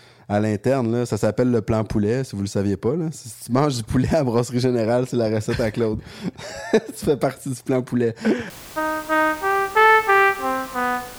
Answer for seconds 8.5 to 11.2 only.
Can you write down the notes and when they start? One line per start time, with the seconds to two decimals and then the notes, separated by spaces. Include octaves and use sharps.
8.77 D#4
9.09 D#4
9.43 G4
9.76 A4
10.08 G4
10.41 C4
10.74 B3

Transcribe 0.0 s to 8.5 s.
à l'interne. Là. Ça s'appelle le plan poulet, si vous le saviez pas. Là. Si tu manges du poulet à Brasserie Générale, c'est la recette à Claude. tu fais partie du plan poulet.